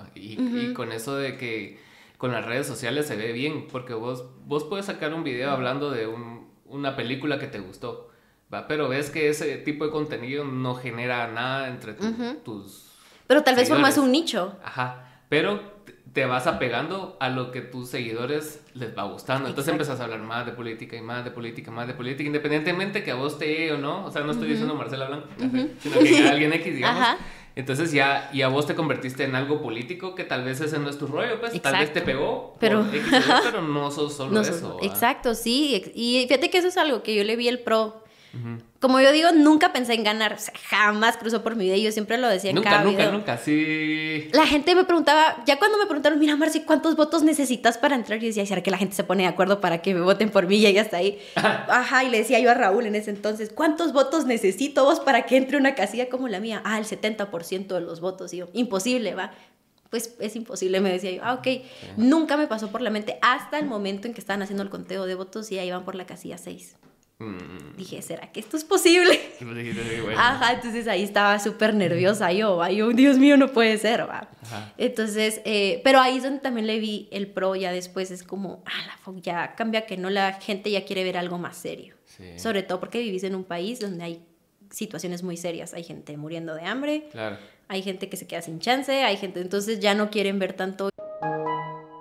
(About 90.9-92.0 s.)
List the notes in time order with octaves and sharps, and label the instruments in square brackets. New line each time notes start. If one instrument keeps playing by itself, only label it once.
[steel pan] D#5
[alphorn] D#3 [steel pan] G#5
[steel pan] B5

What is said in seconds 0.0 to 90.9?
Y, con eso de que con las redes sociales se ve bien, porque vos, vos puedes sacar un video hablando de una película que te gustó, ¿va? pero ves que ese tipo de contenido no genera nada entre tus... Pero tal vez formas un nicho. Ajá, pero te vas apegando a lo que tus seguidores les va gustando. Entonces empiezas a hablar más de política y más de política, más de política, independientemente que a vos te o no. O sea, no estoy diciendo Marcela Blanco, sino que alguien X, digamos. Entonces ya, y a vos te convertiste en algo político que tal vez ese no es tu rollo, pues tal vez te pegó, pero, X, pero no sos solo eso. exacto, sí. Y fíjate que eso es algo que yo le vi el pro como yo digo, nunca pensé en ganar. O sea, jamás cruzó por mi vida. Yo siempre lo decía en nunca, cada nunca, Nunca, nunca, sí. La gente me preguntaba, ya cuando me preguntaron, mira, Marci, ¿cuántos votos necesitas para entrar? Yo decía, ¿será que la gente se pone de acuerdo para que me voten por mí? Y ya está ahí. Ajá, y le decía yo a Raúl en ese entonces, ¿cuántos votos necesito vos para que entre una casilla como la mía? Ah, el 70% de los votos. Y yo, imposible, va pues es imposible, me decía yo, ah, ok, nunca me pasó por la mente hasta el momento en que estaban haciendo el conteo de votos y ya iban por la casilla 6. Mm. Dije, ¿será que esto es posible? Ajá, entonces ahí estaba súper nerviosa yo, ay, Dios mío, no puede ser, va. Entonces, eh, pero ahí es donde también le vi el pro, ya después es como, ah, la ya cambia que no, la gente ya quiere ver algo más serio. Sobre todo porque vivís en un país donde hay situaciones muy serias. Hay gente muriendo de hambre, Claro. hay gente que se queda sin chance, hay gente, entonces ya no quieren ver tanto,